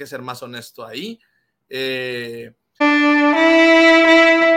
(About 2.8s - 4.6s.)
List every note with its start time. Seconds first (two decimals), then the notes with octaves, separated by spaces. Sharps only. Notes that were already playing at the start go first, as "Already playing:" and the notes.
Already playing: D4
3.35 E4
4.07 E4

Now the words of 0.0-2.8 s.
ser más honesto ahí. Eh,